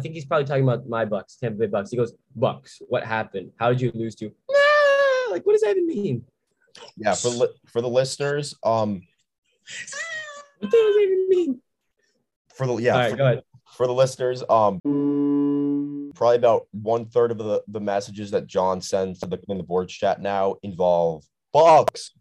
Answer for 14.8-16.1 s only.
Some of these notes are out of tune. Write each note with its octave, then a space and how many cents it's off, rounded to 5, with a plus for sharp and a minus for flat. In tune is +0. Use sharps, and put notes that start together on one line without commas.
D3 -45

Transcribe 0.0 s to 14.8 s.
think he's probably talking about my Bucks, Tampa Bay Bucks. He goes Bucks. What happened? How did you lose to? Nah, like what does that even mean? Yeah, for li- for the listeners, um, What does that even mean? for the yeah, All right, for, go ahead. for the listeners, um,